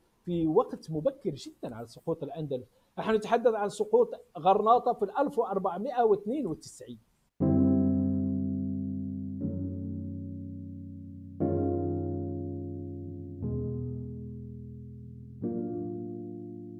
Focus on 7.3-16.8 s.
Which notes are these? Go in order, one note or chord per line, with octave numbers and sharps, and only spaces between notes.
F#2 D3 G3 C4 E4
F#2 D#3 F#3 A3 C#4
F#2 D#3 G#3 C#4 F4
E2 B2 G#3
A2 F#3 A#3 D4 F4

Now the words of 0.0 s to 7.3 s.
في وقت مبكر جدا على سقوط الأندلس. نحن نتحدث عن سقوط غرناطة في ال 1492